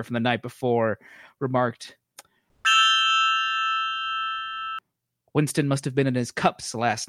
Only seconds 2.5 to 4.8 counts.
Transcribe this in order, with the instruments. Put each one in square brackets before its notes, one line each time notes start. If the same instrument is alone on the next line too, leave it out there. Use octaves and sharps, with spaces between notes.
[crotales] E6 G6 A6 E7 F7 G7